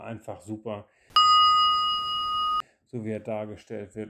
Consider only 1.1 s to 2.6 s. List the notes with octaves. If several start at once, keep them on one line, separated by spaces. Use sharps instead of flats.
D#6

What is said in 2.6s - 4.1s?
so wie er dargestellt wird.